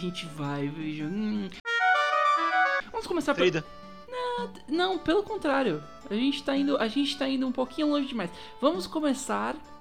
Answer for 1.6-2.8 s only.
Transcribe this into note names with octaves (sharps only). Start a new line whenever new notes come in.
A#4
F#5
D5
D#5
D6
E4
F#5
C#5